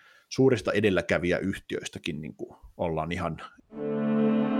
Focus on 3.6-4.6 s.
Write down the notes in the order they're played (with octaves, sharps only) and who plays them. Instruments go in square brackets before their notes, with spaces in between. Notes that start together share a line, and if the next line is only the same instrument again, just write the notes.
[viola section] D3 A3 C4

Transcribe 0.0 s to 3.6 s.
suurista edelläkävijäyhtiöistäkin niin kuin ollaan ihan